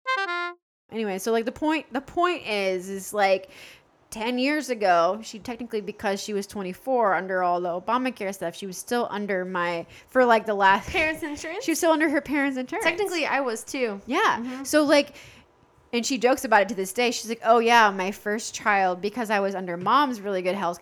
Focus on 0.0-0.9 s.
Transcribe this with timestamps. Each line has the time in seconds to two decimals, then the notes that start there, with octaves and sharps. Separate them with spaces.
0.07 C5
0.17 G4
0.27 F4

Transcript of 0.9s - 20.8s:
Anyway, so like the point the point is is like 10 years ago, she technically, because she was 24 under all the Obamacare stuff, she was still under my, for like the last, Parents insurance. she was still under her parents' insurance. Technically, I was too. Yeah. So like and she jokes about it to this day. She's like, "Oh yeah, my first child because I was under mom's really good health